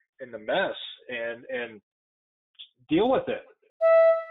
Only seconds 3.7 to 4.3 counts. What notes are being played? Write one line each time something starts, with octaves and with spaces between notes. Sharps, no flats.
E5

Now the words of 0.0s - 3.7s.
in the mess and, and deal with it.